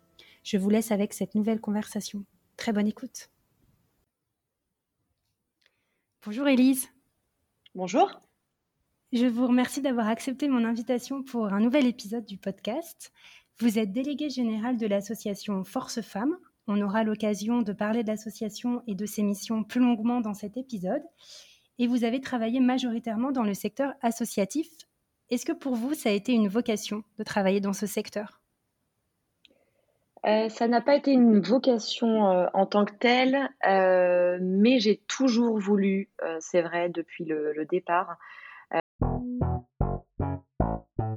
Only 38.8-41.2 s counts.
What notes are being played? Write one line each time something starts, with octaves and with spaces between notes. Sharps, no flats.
E1 B3
E2 B2
F#1
F#2 C#3
A1
A2